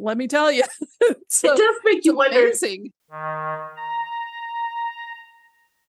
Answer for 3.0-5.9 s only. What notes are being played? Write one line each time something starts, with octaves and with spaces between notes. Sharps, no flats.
D#3
A#5